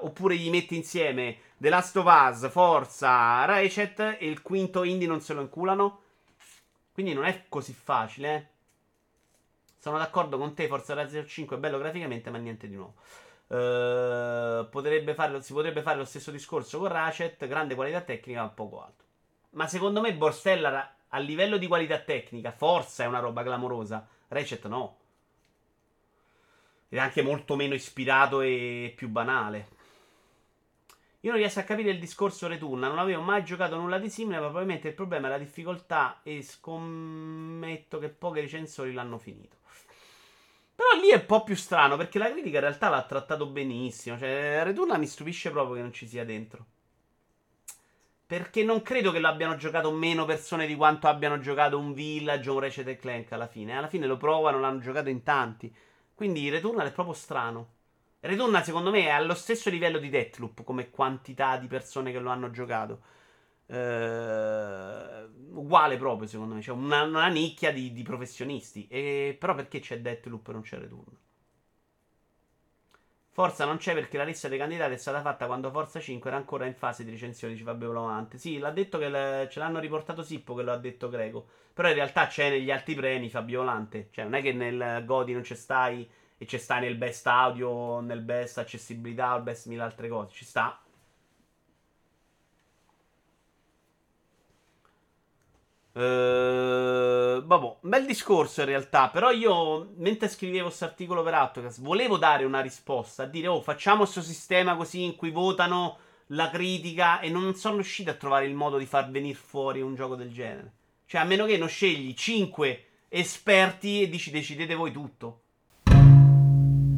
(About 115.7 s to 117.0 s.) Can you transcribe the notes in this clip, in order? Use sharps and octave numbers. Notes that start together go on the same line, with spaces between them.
A1 C#3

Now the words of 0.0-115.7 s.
Oppure gli metti insieme The Last of Us, Forza, Ratchet e il quinto indie non se lo inculano. Quindi non è così facile, eh. Sono d'accordo con te, Forza Horizon 5 è bello graficamente, ma niente di nuovo. Uh, potrebbe fare, si potrebbe fare lo stesso discorso con Ratchet, grande qualità tecnica, ma poco alto. Ma secondo me Borstella a livello di qualità tecnica, forza è una roba clamorosa. Ratchet no. Ed è anche molto meno ispirato e più banale. Io non riesco a capire il discorso Return. Non avevo mai giocato nulla di simile. Ma probabilmente il problema è la difficoltà. E scommetto che pochi recensori l'hanno finito. Però lì è un po' più strano. Perché la critica in realtà l'ha trattato benissimo. Cioè, Return mi stupisce proprio che non ci sia dentro. Perché non credo che lo abbiano giocato meno persone di quanto abbiano giocato un Village o un Ratchet Clank alla fine. Alla fine lo provano, l'hanno giocato in tanti. Quindi Returnal è proprio strano. Returnal secondo me è allo stesso livello di Deathloop come quantità di persone che lo hanno giocato. Uh, uguale proprio secondo me. C'è una, una nicchia di, di professionisti. E, però perché c'è Deathloop e non c'è Returnal? Forza non c'è perché la lista dei candidati è stata fatta quando Forza 5 era ancora in fase di recensione di Fabio Volante. Sì, l'ha detto che le, ce l'hanno riportato Sippo che lo ha detto Greco. Però in realtà c'è negli altri premi Fabio Volante. Cioè, non è che nel Godi non c'è stai e c'è stai nel best audio, nel best accessibilità o best mille altre cose. Ci sta. Uh, vabbè, bel discorso in realtà. Però io, mentre scrivevo questo articolo per Autocast, volevo dare una risposta. A dire, oh, facciamo questo sistema così in cui votano la critica. E non sono riuscito a trovare il modo di far venire fuori un gioco del genere. Cioè, a meno che non scegli 5 esperti e dici decidete voi tutto.